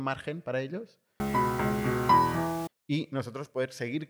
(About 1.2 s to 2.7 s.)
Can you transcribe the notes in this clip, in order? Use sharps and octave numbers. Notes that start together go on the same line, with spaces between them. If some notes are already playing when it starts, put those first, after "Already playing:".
Already playing: C#2
B2 B5
C#2
B2
E2 B5
E3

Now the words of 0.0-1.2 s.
margen para ellos